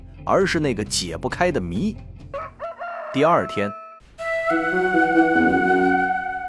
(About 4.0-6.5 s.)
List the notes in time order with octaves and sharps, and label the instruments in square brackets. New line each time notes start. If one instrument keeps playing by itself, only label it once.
[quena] E5
[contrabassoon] E3 [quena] F#5
[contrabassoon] F#3
E3
E3
E2
F#2
F#2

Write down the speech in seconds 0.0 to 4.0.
而是那个解不开的谜。第二天，